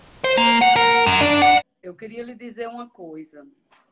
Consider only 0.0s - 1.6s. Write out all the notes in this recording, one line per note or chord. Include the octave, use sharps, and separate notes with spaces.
C5
A#3
F#5
A#4
F#2
D4
F#5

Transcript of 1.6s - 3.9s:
eu queria lhe dizer uma coisa.